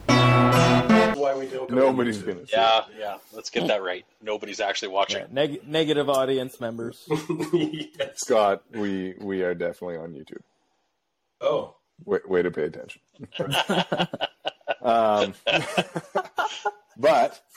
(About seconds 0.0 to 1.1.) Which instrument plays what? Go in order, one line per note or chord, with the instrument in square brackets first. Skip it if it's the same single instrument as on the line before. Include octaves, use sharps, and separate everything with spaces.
[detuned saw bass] B2 [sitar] C#4 E4
[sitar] E3 B4
[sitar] F3 [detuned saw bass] A3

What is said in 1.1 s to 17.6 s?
why we don't. nobody's gonna. See Yeah, yeah. Let's get that right. Nobody's actually watching. Yeah, neg- negative audience members. yes. Scott, we we are definitely on YouTube. Oh, Way, way to pay attention. um, but